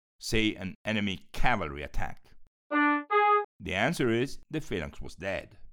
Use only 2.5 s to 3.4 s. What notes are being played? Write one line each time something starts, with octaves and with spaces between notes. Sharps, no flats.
D4
G#4